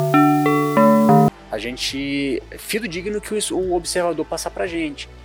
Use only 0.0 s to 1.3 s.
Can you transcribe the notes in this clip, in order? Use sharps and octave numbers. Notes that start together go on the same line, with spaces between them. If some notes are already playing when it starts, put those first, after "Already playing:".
Already playing: D3
D4
A4
A3
D#3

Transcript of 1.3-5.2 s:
A gente é fidedigno que o observador passa pra gente.